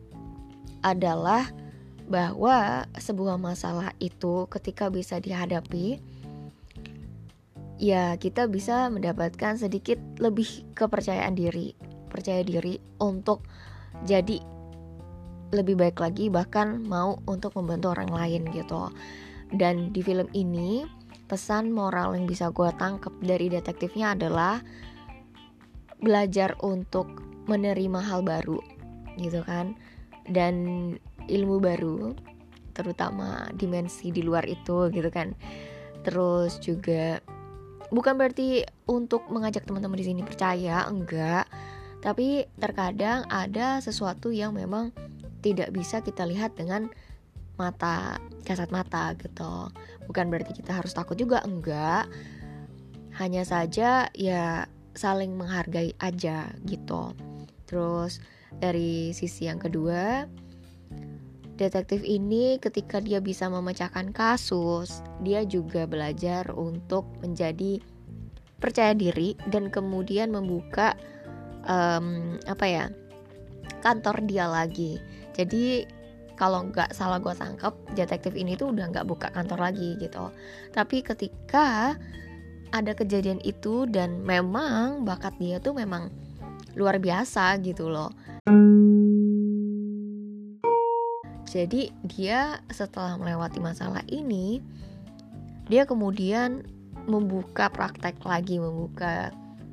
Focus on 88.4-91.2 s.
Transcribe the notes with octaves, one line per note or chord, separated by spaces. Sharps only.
G#3
A#4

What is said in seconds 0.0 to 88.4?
adalah bahwa sebuah masalah itu ketika bisa dihadapi ya kita bisa mendapatkan sedikit lebih kepercayaan diri percaya diri untuk jadi lebih baik lagi bahkan mau untuk membantu orang lain gitu. Dan di film ini pesan moral yang bisa gue tangkep dari detektifnya adalah belajar untuk menerima hal baru gitu kan? Dan ilmu baru terutama dimensi di luar itu gitu kan. Terus juga bukan berarti untuk mengajak teman-teman di sini percaya enggak. Tapi terkadang ada sesuatu yang memang tidak bisa kita lihat dengan mata kasat mata gitu. Bukan berarti kita harus takut juga enggak. Hanya saja ya saling menghargai aja gitu. Terus dari sisi yang kedua detektif ini ketika dia bisa memecahkan kasus dia juga belajar untuk menjadi percaya diri dan kemudian membuka um, apa ya kantor dia lagi. Jadi kalau nggak salah gue tangkap detektif ini tuh udah nggak buka kantor lagi gitu. Tapi ketika ada kejadian itu dan memang bakat dia tuh memang luar biasa gitu loh